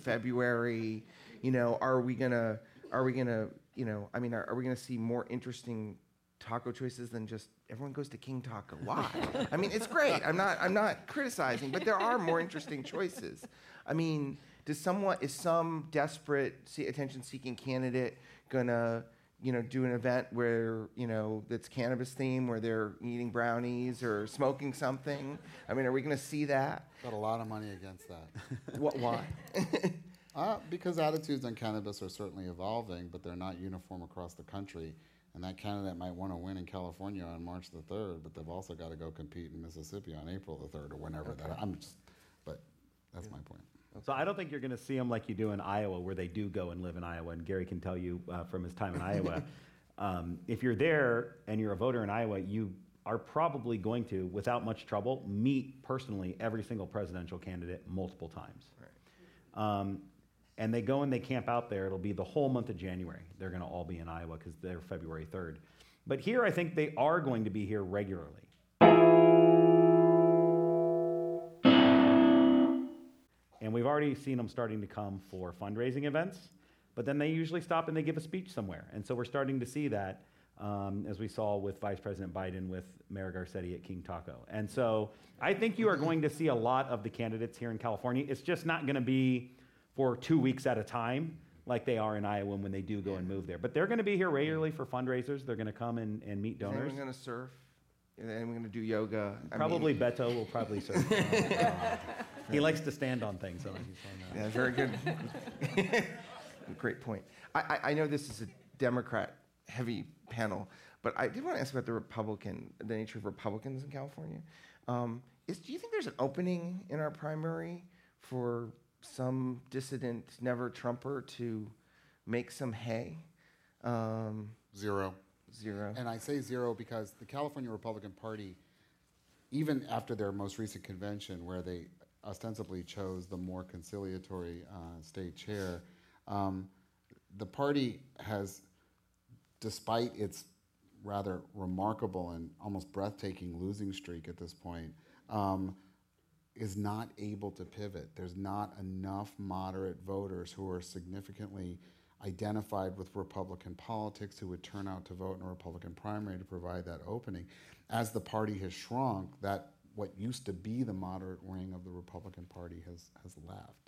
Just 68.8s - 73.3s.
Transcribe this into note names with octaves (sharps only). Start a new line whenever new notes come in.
E3 E4 F4 G#4 A#4
C4 D4 E4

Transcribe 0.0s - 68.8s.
February? You know, are we going to, are we going to, you know, I mean, are, are we going to see more interesting taco choices than just everyone goes to King Taco? Why? I mean, it's great. I'm not, I'm not criticizing, but there are more interesting choices. I mean, does someone is some desperate se- attention-seeking candidate gonna you know do an event where you know that's cannabis themed where they're eating brownies or smoking something i mean are we gonna see that Got a lot of money against that. what why Uh, because attitudes on cannabis are certainly evolving, but they're not uniform across the country. And that candidate might want to win in California on March the 3rd, but they've also got to go compete in Mississippi on April the 3rd or whenever that. I'm just, but that's my point. So I don't think you're going to see them like you do in Iowa, where they do go and live in Iowa. And Gary can tell you uh, from his time in Iowa, um, if you're there and you're a voter in Iowa, you are probably going to, without much trouble, meet personally every single presidential candidate multiple times. Um, and they go and they camp out there. It'll be the whole month of January. They're going to all be in Iowa because they're February 3rd. But here, I think they are going to be here regularly.